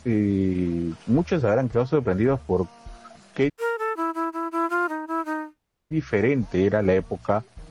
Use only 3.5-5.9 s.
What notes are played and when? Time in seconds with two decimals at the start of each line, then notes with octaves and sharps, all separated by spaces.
3.59 A#4
3.78 A4
3.96 E4
4.14 E4
4.33 E4
4.52 E4
4.70 F4
4.89 D#4
5.07 E4
5.25 D#4